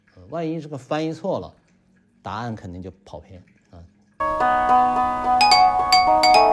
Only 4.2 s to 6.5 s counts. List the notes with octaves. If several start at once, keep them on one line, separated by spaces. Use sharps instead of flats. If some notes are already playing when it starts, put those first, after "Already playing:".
Already playing: D#4 C#5
B3
B3
B3
B3
G#5
C#5 F#5
C#5
F#5
D#4
F#5
A3 G#5